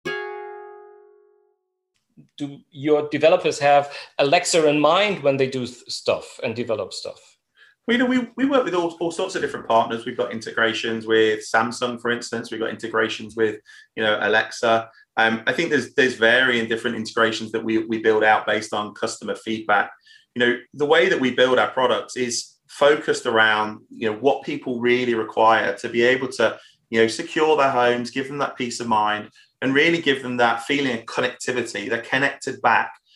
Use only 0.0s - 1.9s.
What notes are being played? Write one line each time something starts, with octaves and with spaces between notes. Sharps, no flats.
F#4 G#4 F5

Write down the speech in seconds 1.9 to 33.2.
do, your developers have Alexa in mind when they do stuff and develop stuff? You know, we, we work with all, all sorts of different partners. We've got integrations with Samsung, for instance. We've got integrations with, you know, Alexa. Um, I think there's there's varying different integrations that we, we build out based on customer feedback. You know, the way that we build our products is focused around you know what people really require to be able to you know secure their homes give them that peace of mind and really give them that feeling of connectivity they're connected back